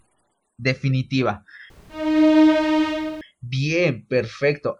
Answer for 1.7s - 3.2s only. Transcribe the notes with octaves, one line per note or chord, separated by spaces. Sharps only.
D#4